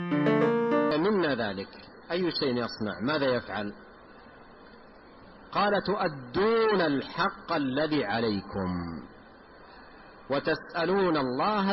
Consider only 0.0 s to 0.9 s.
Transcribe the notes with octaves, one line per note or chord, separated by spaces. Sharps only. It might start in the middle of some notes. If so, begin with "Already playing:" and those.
Already playing: F3
D3
A3
A#3
D4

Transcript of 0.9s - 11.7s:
منا ذلك؟ أي شيء يصنع؟ ماذا يفعل؟ قال تؤدون الحق الذي عليكم وتسألون الله